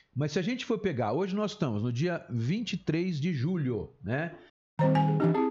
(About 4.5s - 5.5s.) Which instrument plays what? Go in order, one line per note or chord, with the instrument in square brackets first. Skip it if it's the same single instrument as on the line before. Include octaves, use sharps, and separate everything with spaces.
[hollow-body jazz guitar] D#3 G3 [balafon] C4 C5 A#5
[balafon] G#5
G#4
[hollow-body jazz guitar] E3 D4 D#4 [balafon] G4
[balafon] C4 E4 [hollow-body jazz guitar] G#4 A5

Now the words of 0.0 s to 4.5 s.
mas se a gente for pegar, hoje nós estamos no dia 23 de julho, né?